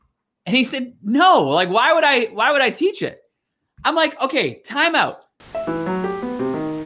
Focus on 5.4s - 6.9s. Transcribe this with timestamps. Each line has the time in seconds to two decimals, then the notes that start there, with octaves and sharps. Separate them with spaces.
5.55 E5
5.67 E3
5.86 F#3
6.04 G4
6.22 B3
6.39 C3
6.54 D#3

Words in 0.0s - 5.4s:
And he said, "No, like why would I why would I teach it?" I'm like, "Okay, time out.